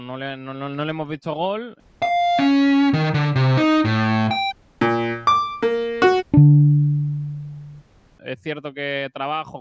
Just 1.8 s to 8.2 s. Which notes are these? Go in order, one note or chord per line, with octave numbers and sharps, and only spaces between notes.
F5
C#4
D#3
D3
C3
D#4
A2
G5
A#2
D6
A#3
F#4
D3 D4